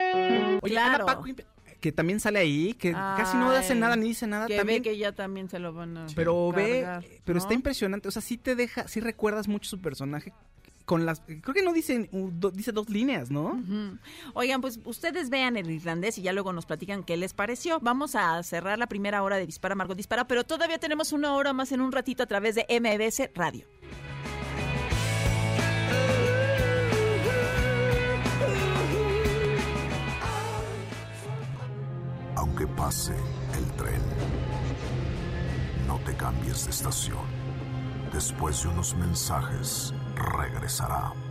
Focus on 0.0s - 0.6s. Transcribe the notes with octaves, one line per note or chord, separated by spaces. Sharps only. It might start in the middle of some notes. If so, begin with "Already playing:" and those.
Already playing: F#4
F#3
A#3
G#3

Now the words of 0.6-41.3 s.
Oye, Claro. Ana Paco, que también sale ahí, que casi no hace nada ni dice nada Que también. ve que ya también se lo van a Pero ve, pero ¿no? está impresionante, o sea, sí te deja, sí recuerdas mucho su personaje con las, creo que no dice, do- dice dos líneas, ¿no? Oigan, pues ustedes vean el irlandés y ya luego nos platican qué les pareció. Vamos a cerrar la primera hora de Dispara Margot Dispara, pero todavía tenemos una hora más en un ratito a través de MBS Radio. Pase el tren, no te cambies de estación. Después de unos mensajes, regresará